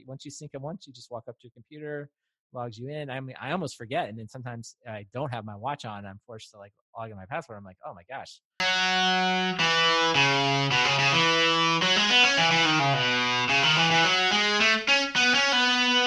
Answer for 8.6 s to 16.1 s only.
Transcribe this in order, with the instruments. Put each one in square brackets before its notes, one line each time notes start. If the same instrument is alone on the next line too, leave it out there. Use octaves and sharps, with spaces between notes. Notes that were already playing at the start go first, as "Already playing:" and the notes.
Already playing: [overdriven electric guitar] F#3
E3
C#3
B2
C#3
C#3
E3
F#3
G#3
B3
C#4
E3
E3
D#3
C#3
B2
C#3
D#3
E3
E3
F#3
G#3
A3
C#4
B3
C#4
B3